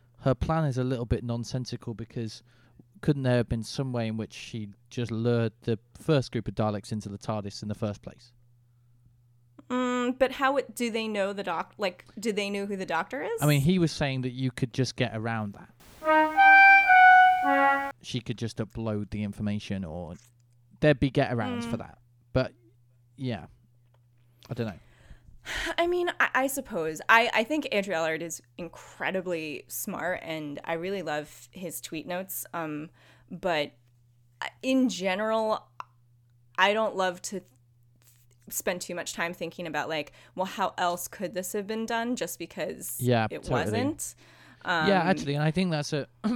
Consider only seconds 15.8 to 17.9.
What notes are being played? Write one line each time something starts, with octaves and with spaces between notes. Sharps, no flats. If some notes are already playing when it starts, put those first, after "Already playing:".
D#4
G5
F#5
C#4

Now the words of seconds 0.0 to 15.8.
her plan is a little bit nonsensical because couldn't there have been some way in which she just lured the first group of Daleks into the TARDIS in the first place? Mm, but how it, do they know the doc? Like, do they know who the doctor is? I mean, he was saying that you could just get around that.